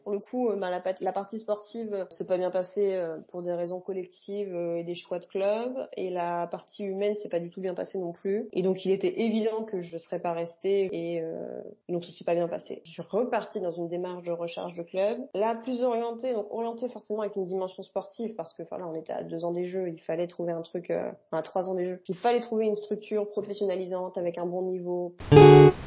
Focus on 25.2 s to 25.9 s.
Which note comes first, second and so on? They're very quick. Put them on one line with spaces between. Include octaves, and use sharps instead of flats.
D3 G#4 F#4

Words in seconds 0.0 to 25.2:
Pour le coup, euh, bah, la, partie sportive euh, s'est pas bien passée euh, pour des raisons collectives et des choix de club. Et la partie humaine s'est pas du tout bien passée non plus. Et donc, il était évident que je serais pas restée. Et donc, ça s'est pas bien passé. Je suis repartie dans une démarche de recharge de club. Là, plus orientée, donc orientée forcément avec une dimension sportive parce que, voilà, on était à deux ans des jeux. Il fallait trouver un truc, à trois ans des jeux. Il fallait trouver une structure professionnalisante avec un bon niveau.